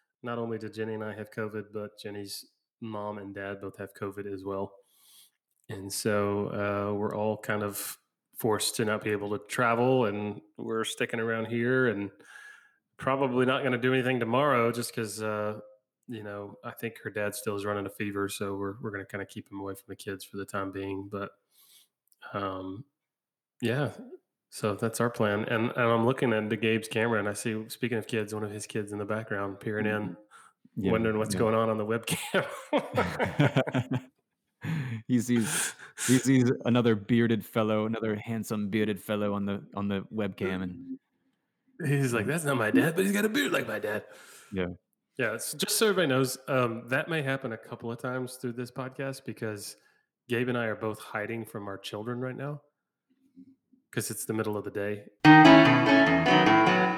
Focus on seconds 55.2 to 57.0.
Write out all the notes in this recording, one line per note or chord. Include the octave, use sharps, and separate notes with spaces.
D#3
A3 C#4 E4
B2
A3 C#4
E2
D#3 F#3 B3
A2
F#3 B3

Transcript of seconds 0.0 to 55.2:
not only did Jenny and I have COVID, but Jenny's mom and dad both have COVID as well. And so uh, we're all kind of forced to not be able to travel, and we're sticking around here and probably not going to do anything tomorrow just because, uh, you know, I think her dad still is running a fever. So we're, we're going to kind of keep him away from the kids for the time being. But um, yeah, so that's our plan. And, and I'm looking into Gabe's camera and I see, speaking of kids, one of his kids in the background peering in, mm-hmm. Yeah, wondering what's yeah. going on on the webcam. he sees he sees another bearded fellow, another handsome bearded fellow on the on the webcam, and he's like, "That's not my dad, but he's got a beard like my dad." Yeah, yeah. So just so everybody knows, um, that may happen a couple of times through this podcast because Gabe and I are both hiding from our children right now because it's the middle of the day.